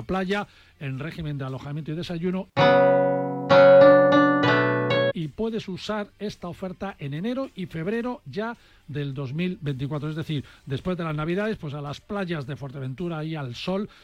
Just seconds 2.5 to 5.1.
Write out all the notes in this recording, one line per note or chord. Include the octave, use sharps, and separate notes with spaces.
C#3 F#3 B3
C#3 F#3 B3 C#4
D4
D4
B2 A3 B4
C#5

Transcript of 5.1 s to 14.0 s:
Y puedes usar esta oferta en enero y febrero ya del 2024. Es decir, después de las Navidades, pues a las playas de Fuerteventura y al sol,